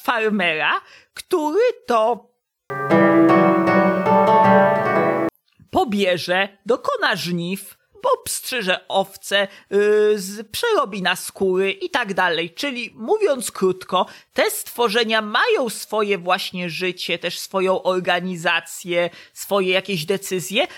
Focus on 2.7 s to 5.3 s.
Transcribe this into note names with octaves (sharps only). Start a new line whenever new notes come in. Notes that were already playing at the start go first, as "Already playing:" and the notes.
Already playing: C#3 G4
E3 G3 E4
F#3 G3 F#4
F#3 G3 F#4
G3 A4
A3 A4
C#3 G3 G4
G4
C#3 F#4
E3 E4